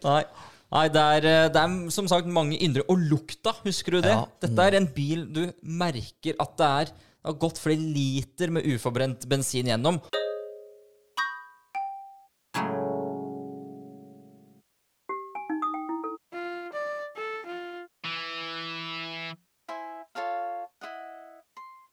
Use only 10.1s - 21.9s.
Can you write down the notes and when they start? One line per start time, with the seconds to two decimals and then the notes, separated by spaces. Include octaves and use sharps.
10.13 G#4 C5 C#5 D#5 D#6
11.17 B5 C#6 D#6 G6 A#6
11.75 G5
12.54 A2 C#3 F#3 G#3 A3
15.09 G4
15.35 G#5
15.50 D#4
15.62 D#6
15.74 G5
15.89 E4
16.04 A4
16.33 F4
16.73 D5
17.16 A4
17.46 F4
18.05 E3
19.68 E4 C5 E5 G#5
20.15 F4 A4 C#5 F5
20.81 E4 F4 D#5 F#5
21.57 C6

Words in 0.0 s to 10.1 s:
Nei, Nei det, er, eh, det er som sagt mange indre Og lukta, husker du det? Ja. Dette er en bil du merker at det er Det har gått flere liter med uforbrent bensin gjennom.